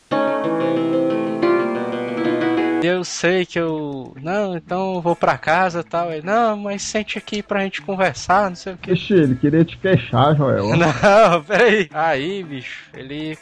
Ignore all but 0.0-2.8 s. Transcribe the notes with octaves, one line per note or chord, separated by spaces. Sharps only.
A3 C#4 D#4
A3
E3
C3
C4
C4
A3
A3
G3 F4 G4
A#3
B2
B2
A#3
E4
B2 D#4 F4
B2 E4 F#4
B2 F#4 G#4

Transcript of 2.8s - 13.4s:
eu sei que eu. Não, então eu vou pra casa e tal. Ele, não, mas sente aqui pra gente conversar, não sei o que. Vixe, ele queria te queixar, Joel. Não, peraí. Aí, bicho, ele